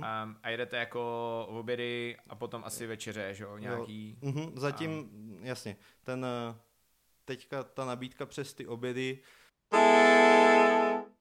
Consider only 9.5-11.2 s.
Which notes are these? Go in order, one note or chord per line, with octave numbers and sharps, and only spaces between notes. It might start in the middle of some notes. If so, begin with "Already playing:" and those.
G#3 B3 E4 A4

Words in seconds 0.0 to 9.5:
a, a jedete jako obědy a potom asi večeře, že jo, nějaký. Jo. Mm-hmm. Zatím, a... jasně, ten eh, teďka ta nabídka přes ty obědy